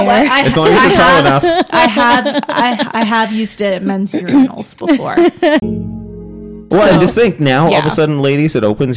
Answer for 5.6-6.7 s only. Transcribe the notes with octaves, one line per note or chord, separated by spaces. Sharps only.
A#1 G#2 F3 A3 D#4 G#4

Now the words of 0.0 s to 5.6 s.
what? I, As long as you're tall I enough. I have, I, I have used it at men's urinals before. Well,